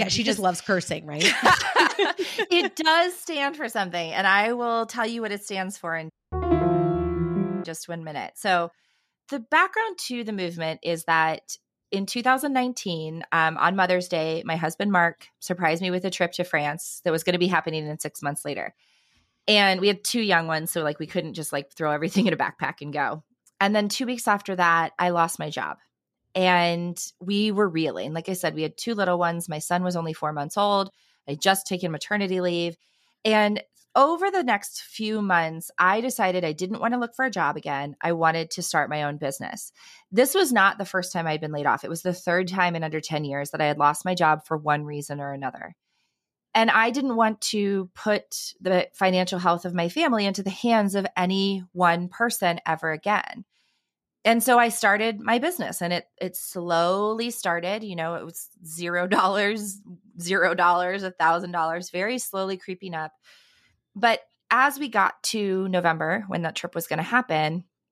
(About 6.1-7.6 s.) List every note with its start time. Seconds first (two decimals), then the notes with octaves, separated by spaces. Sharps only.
6.32 D#2 F#4
6.42 F4
6.51 D#3 E4
6.61 F3 F4
6.74 D#3
6.94 D#2
7.16 E3
7.36 G3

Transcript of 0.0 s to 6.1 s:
Yeah, she because- just loves cursing, right? it does stand for something, and I will tell you what it stands for in